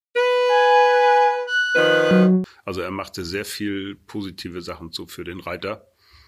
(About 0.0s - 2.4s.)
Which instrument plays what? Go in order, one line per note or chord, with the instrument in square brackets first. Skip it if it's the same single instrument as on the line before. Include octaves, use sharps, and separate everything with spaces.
[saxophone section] B4
[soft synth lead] G#5
F#6
[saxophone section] D#3 F3 B4
[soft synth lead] F#3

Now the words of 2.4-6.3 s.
Also er machte sehr viel positive Sachen so für den Reiter